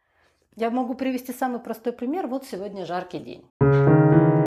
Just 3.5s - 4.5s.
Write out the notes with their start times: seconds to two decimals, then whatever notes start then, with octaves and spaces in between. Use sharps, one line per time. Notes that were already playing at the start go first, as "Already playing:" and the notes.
3.61 C#3
3.87 D#3
4.12 E3